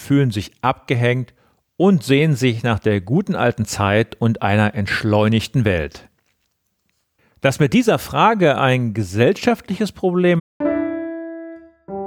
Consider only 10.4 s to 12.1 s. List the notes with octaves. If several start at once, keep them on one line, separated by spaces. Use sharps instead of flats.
D4
E4
G3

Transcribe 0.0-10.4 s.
fühlen sich abgehängt und sehen sich nach der guten alten Zeit und einer entschleunigten Welt. Dass mit dieser Frage ein gesellschaftliches Problem